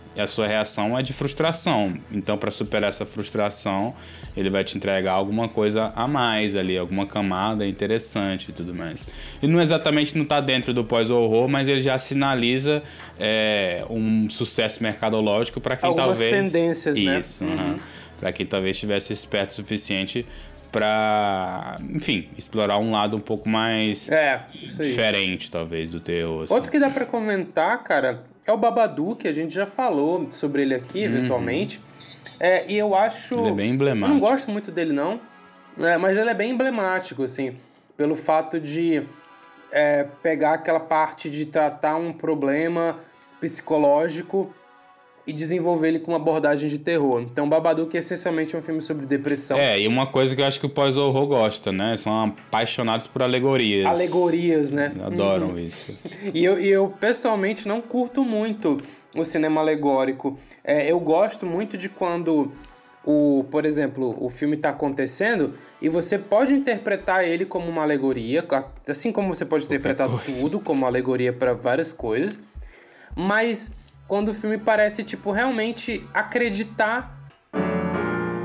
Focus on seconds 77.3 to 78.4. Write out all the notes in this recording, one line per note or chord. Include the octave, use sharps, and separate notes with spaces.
F2 D3 F#3 A3 D4
A#2 F3 G#3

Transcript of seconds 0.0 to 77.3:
e a sua reação é de frustração. Então, para superar essa frustração, ele vai te entregar alguma coisa a mais ali, alguma camada interessante e tudo mais. E não exatamente não está dentro do pós-horror, mas ele já sinaliza é, um sucesso mercadológico para quem Algumas talvez tendências, né? isso, uhum. para quem talvez tivesse esperto o suficiente para, enfim, explorar um lado um pouco mais É, isso aí. diferente, talvez, do terror. assim. Outro que dá pra comentar, cara, é o Babadook, que a gente já falou sobre ele aqui, eventualmente. É, e eu acho. Uhum. Ele é bem Eu emblemático. não gosto muito dele, não. É, mas ele é bem emblemático, assim, pelo fato de é, pegar aquela parte de tratar um problema psicológico e desenvolver ele com uma abordagem de terror. Então, Babadook essencialmente é um filme sobre depressão. É, e uma coisa que eu acho que o pós-horror gosta, né? São apaixonados por alegorias. Alegorias, né? Adoram isso. E eu, e eu pessoalmente não curto muito o cinema alegórico. É, eu gosto muito de quando o, por exemplo, o filme está acontecendo e você pode interpretar ele como uma alegoria, assim como você pode interpretar coisa. tudo como uma alegoria para várias coisas, mas quando o filme parece tipo realmente acreditar